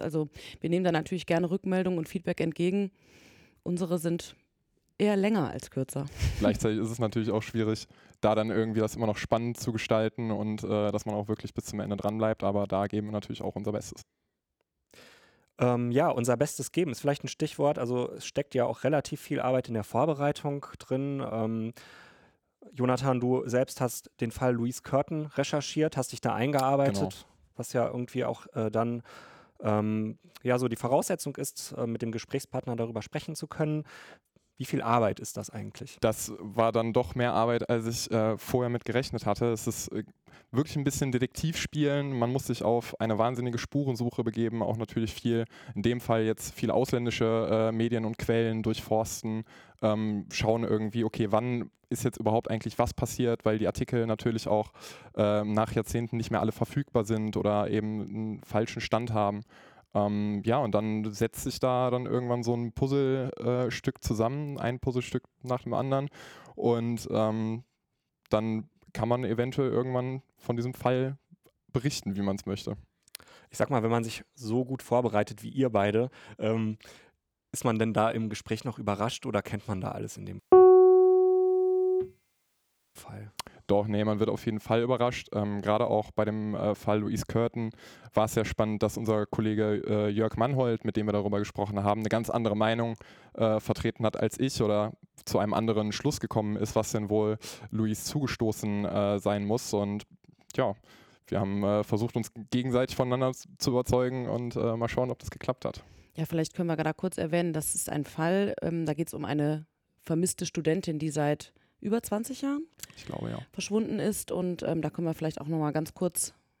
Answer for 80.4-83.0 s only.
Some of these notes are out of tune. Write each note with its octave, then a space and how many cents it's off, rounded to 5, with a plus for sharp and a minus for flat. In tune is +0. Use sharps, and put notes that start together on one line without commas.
F#4 +5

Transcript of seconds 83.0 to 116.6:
Fall? Doch, nee, man wird auf jeden Fall überrascht. Ähm, Gerade auch bei dem äh, Fall Louise Curtin war es sehr spannend, dass unser Kollege äh, Jörg Mannhold, mit dem wir darüber gesprochen haben, eine ganz andere Meinung äh, vertreten hat als ich oder zu einem anderen Schluss gekommen ist, was denn wohl Louise zugestoßen äh, sein muss. Und ja, wir haben äh, versucht, uns gegenseitig voneinander zu überzeugen und äh, mal schauen, ob das geklappt hat. Ja, vielleicht können wir da kurz erwähnen, das ist ein Fall, ähm, da geht es um eine vermisste Studentin, die seit über 20 Jahren Ich glaube, ja. verschwunden ist und ähm, da können wir vielleicht auch nochmal ganz kurz